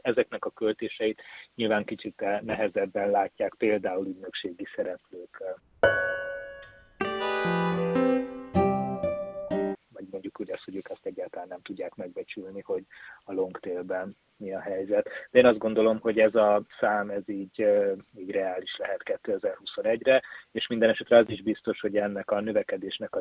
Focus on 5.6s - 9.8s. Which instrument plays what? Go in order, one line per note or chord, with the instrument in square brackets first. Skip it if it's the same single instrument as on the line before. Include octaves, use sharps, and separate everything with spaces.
[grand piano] C#5 F#6
[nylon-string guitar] A3 [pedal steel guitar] G4 D5
[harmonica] G#4 B4 D#5
[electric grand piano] F3
[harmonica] D4 [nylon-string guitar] B4 G#5
[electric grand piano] C4
[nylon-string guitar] C3 G3 G4
D5
G3 D4 D#4